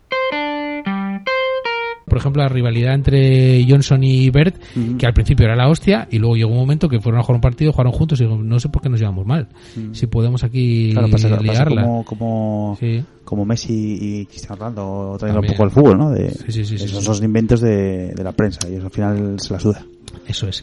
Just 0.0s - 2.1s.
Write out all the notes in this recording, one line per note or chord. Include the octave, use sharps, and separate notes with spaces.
C5
D4
G3
C5
A#4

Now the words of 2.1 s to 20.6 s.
Por ejemplo, la rivalidad entre Johnson y Bert, Ujú. que al principio era la hostia y luego llegó un momento que fueron a jugar un partido, jugaron juntos y digo, no sé por qué nos llevamos mal. Si podemos aquí. Claro, pasa, pasa ligarla. como, como, Sí. como Messi y Cristiano Ronaldo trayendo un poco al fútbol, ¿no? De, Sí, sí, esos son inventos de, de la prensa y eso al final se la suda, Eso es.